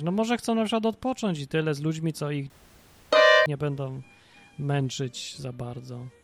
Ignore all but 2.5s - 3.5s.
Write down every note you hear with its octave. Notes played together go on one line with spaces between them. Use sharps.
B4 C5 D5 D#5